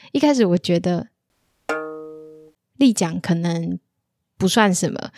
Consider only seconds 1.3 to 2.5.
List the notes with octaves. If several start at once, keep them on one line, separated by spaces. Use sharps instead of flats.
D#3